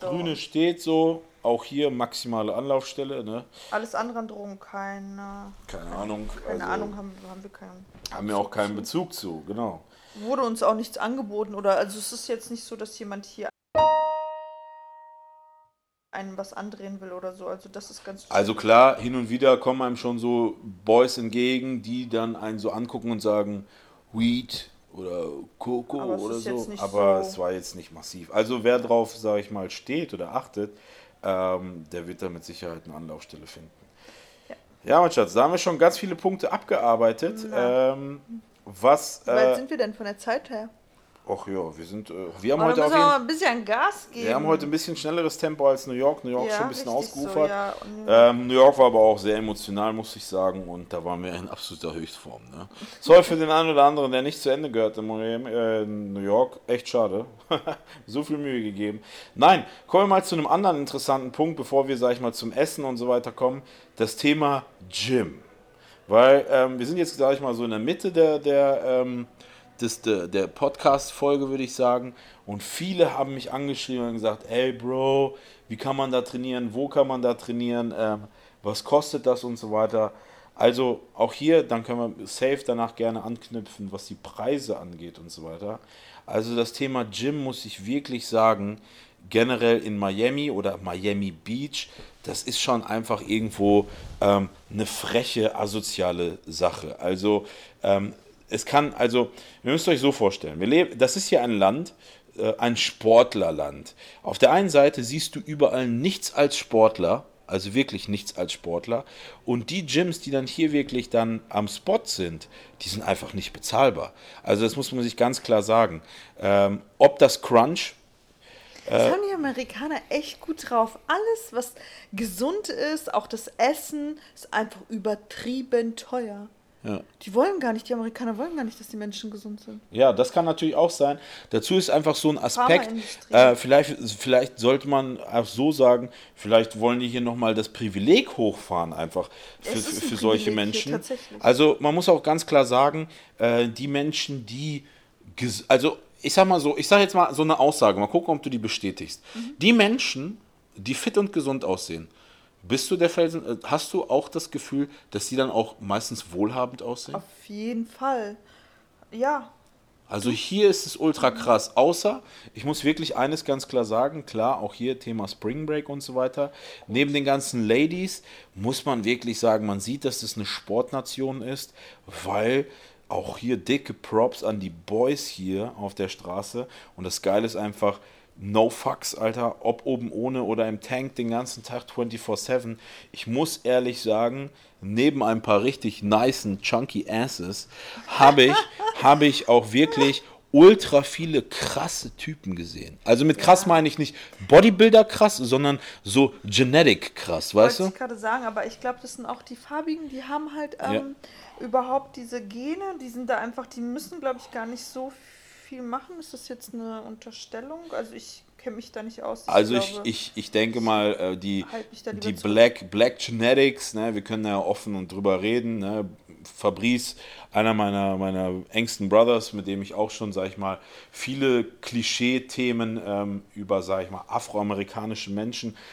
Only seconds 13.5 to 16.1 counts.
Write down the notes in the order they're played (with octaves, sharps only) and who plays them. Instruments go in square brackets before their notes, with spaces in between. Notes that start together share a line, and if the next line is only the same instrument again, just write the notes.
[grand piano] D#5 A#5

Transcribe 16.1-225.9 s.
einen was andrehen will oder so, also das ist ganz Also klar, hin und wieder kommen einem schon so Boys entgegen, die dann einen so angucken und sagen, Weed oder Coco oder so. Aber so- es war jetzt nicht massiv. Also wer drauf, sage ich mal, steht oder achtet, ähm, der wird da mit Sicherheit eine Anlaufstelle finden. Ja, mein Schatz, da haben wir schon ganz viele Punkte abgearbeitet. Ähm, was, Wie weit äh, sind wir denn von der Zeit her? Ach ja, wir sind, äh, wir haben Aber heute auf jeden ein bisschen Gas geben. wir haben heute ein bisschen schnelleres Tempo als New York. New York Ja, schon ein bisschen richtig so, ausgeufert. ja. Ähm, New York war aber auch sehr emotional, muss ich sagen. Und da waren wir in absoluter Höchstform. Ne? Soll für den einen oder anderen, der nicht zu Ende gehört in äh, in New York, echt schade. so viel Mühe gegeben. Nein, kommen wir mal zu einem anderen interessanten Punkt, bevor wir, sag ich mal, zum Essen und so weiter kommen. Das Thema Gym. Weil ähm, wir sind jetzt, sag ich mal, so in der Mitte der, der, ähm, der, der Podcast-Folge, würde ich sagen. Und viele haben mich angeschrieben und gesagt, ey Bro, wie kann man da trainieren? Wo kann man da trainieren? Ähm, was kostet das und so weiter? Also auch hier, dann können wir safe danach gerne anknüpfen, was die Preise angeht und so weiter. Also das Thema Gym muss ich wirklich sagen, generell in Miami oder Miami Beach, das ist schon einfach irgendwo ähm, eine freche, asoziale Sache. Also ähm, es kann, also, ihr müsst euch so vorstellen, wir leben, das ist hier ein Land, äh, ein Sportlerland. Auf der einen Seite siehst du überall nichts als Sportler, also wirklich nichts als Sportler. Und die Gyms, die dann hier wirklich dann am Spot sind, die sind einfach nicht bezahlbar. Also das muss man sich ganz klar sagen. Ähm, ob das Crunch, Das haben die Amerikaner echt gut drauf. Alles, was gesund ist, auch das Essen, ist einfach übertrieben teuer. Ja. Die wollen gar nicht, die Amerikaner wollen gar nicht, dass die Menschen gesund sind. Ja, das kann natürlich auch sein. Dazu ist einfach so ein Aspekt. Äh, vielleicht, vielleicht sollte man auch so sagen, vielleicht wollen die hier nochmal das Privileg hochfahren, einfach für, für, solche Menschen. Also man muss auch ganz klar sagen, äh, die Menschen, die also ich sag mal so, ich sag jetzt mal so eine Aussage, mal gucken, ob du die bestätigst. Mhm. Die Menschen, die fit und gesund aussehen, bist du der Felsen, äh, hast du auch das Gefühl, dass die dann auch meistens wohlhabend aussehen? Auf jeden Fall. Ja, Also hier ist es ultra krass. Außer, ich muss wirklich eines ganz klar sagen, klar, auch hier Thema Spring Break und so weiter. Neben den ganzen Ladies muss man wirklich sagen, man sieht, dass es eine Sportnation ist, weil auch hier dicke Props an die Boys hier auf der Straße. Und das Geile ist einfach, no fucks, Alter, ob oben ohne oder im Tank den ganzen Tag 24-7. Ich muss ehrlich sagen, neben ein paar richtig nicen, chunky Asses, habe ich, habe ich auch wirklich ultra viele krasse Typen gesehen. Also mit krass meine ich nicht Bodybuilder krass, sondern so Genetic krass, weißt wollte du? ich gerade sagen, aber ich glaube, das sind auch die Farbigen, die haben halt ähm, überhaupt diese Gene, die sind da einfach, die müssen, glaube ich, gar nicht so viel machen. Ist das jetzt eine Unterstellung? Also ich kenne mich da nicht aus. Also ich, glaube, ich, ich denke mal, äh, die, die. Black, Black Genetics, ne, wir können ja offen und drüber reden. Ne, Fabrice, einer meiner, meiner engsten Brothers, mit dem ich auch schon, sag ich mal, viele Klischee-Themen ähm, über, sag ich mal, afroamerikanische Menschen